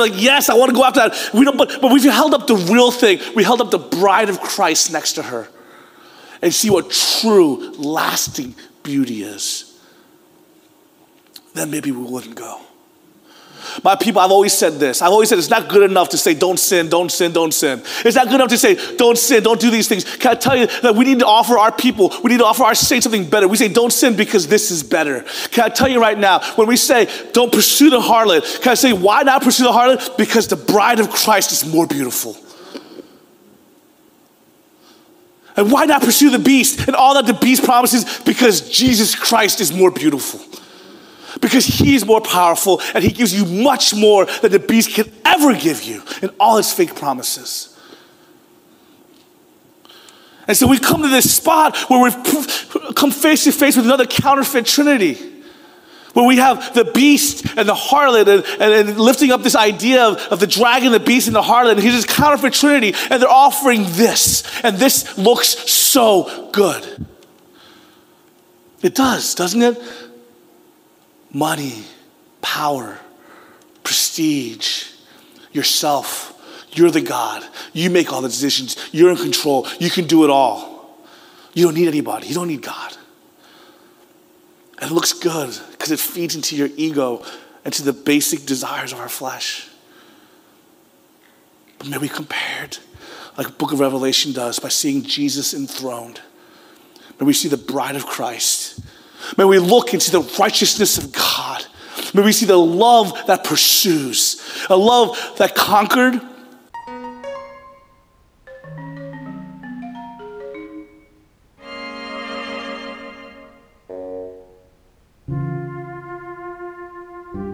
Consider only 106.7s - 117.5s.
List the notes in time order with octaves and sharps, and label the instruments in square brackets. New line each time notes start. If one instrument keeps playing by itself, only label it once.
[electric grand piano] A#5
B3
A#5
C#5
C6
[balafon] C5
D#3
C#4
C#5
C4
F#3
B3
F5
A#5
G#4
C#5
D#4
[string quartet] G#3 A#3 C#4 D#5 C6 F6
[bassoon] F#2
[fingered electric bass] C#3 E3 [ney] F4
[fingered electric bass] G2 [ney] G4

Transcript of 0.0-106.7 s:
we're like, yes, I want to go after that. We don't, but, but we've held up the real thing. We held up the bride of Christ next to her and see what true, lasting beauty is. Then maybe we wouldn't go. My people, I've always said this. I've always said it's not good enough to say, don't sin, don't sin, don't sin. It's not good enough to say, don't sin, don't do these things. Can I tell you that we need to offer our people, we need to offer our saints something better. We say, don't sin because this is better. Can I tell you right now, when we say, don't pursue the harlot, can I say, why not pursue the harlot? Because the bride of Christ is more beautiful. And why not pursue the beast and all that the beast promises? Because Jesus Christ is more beautiful. Because he is more powerful and he gives you much more than the beast can ever give you in all his fake promises. And so we come to this spot where we've come face to face with another counterfeit trinity. Where we have the beast and the harlot and, and, and lifting up this idea of, of the dragon, the beast, and the harlot. And here's this counterfeit trinity, and they're offering this. And this looks so good. It does, doesn't it? Money, power, prestige, yourself. You're the God. You make all the decisions. You're in control. You can do it all. You don't need anybody. You don't need God. And it looks good because it feeds into your ego and to the basic desires of our flesh. But may we compared, like Book of Revelation does, by seeing Jesus enthroned. May we see the bride of Christ. May we look into the righteousness of God. May we see the love that pursues, a love that conquered